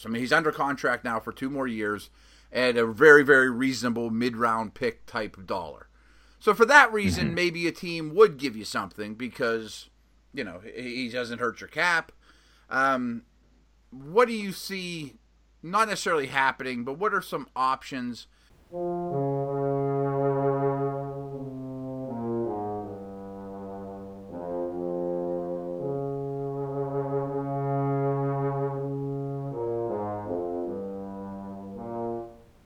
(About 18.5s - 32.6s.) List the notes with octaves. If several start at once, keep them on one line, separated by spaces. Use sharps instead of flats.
F3
C#3
C#3
C3
A#2
G#2
G2
F2
F2
C#3
C#3
C#3
A#2
G#2
F2
G2
A#2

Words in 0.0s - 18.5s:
I mean, he's under contract now for two more years at a very, very reasonable mid round pick type dollar. So for that reason, mm-hmm. maybe a team would give you something because, you know, he doesn't hurt your cap. Um, what do you see, not necessarily happening, but what are some options?